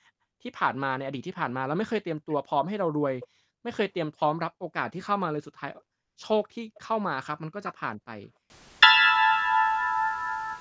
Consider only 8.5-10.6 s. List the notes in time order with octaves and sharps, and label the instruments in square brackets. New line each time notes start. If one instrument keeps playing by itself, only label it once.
[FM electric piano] A5 B5 E6 F6 G#6 A6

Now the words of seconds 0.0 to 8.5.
ที่ผ่านมาในอดีตที่ผ่านมาเราไม่เคยเตรียมตัวพร้อมให้เรารวยไม่เคยเตรียมพร้อมรับโอกาสที่เข้ามาเลยสุดท้ายโชคที่เข้ามาครับ มันก็จะผ่านไป